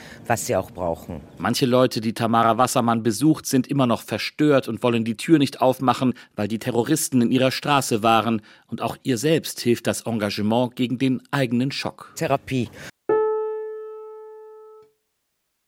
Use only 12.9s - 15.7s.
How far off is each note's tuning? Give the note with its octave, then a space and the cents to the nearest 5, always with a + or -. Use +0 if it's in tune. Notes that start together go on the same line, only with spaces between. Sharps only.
A4 -25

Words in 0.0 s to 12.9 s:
was sie auch brauchen. Manche Leute, die Tamara Wassermann besucht, sind immer noch verstört und wollen die Tür nicht aufmachen, weil die Terroristen in ihrer Straße waren und auch ihr selbst hilft das Engagement gegen den eigenen Schock. Therapie,